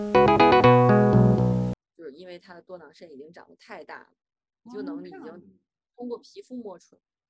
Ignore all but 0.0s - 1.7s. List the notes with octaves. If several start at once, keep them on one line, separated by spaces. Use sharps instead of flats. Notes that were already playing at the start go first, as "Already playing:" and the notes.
Already playing: G#3
C#2 F#4 B4
E4 G#4
B3 E4 G#4
F#4 B4
B2 F#4 B4
G#3
B1
B1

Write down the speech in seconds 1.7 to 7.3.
就是因为它的多囊肾已经长得太大了，你就能已经通过皮肤摸出来。